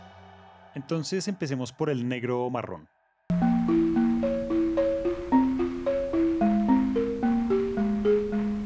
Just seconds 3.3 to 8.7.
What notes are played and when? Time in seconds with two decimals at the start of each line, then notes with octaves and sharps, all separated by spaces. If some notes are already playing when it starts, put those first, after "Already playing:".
Already playing: F3
3.42 A#3
3.68 E4
3.96 A#3
4.23 C#5
4.50 E4
4.77 C#5
5.05 F4
5.32 C4
5.59 F4
5.86 C#5
6.13 E4
6.41 G#3
6.69 C4
6.96 A#4
7.23 A#3
7.50 G4
7.77 G#3
8.05 G#4
8.32 G#3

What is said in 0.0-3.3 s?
Entonces empecemos por el negro o marrón.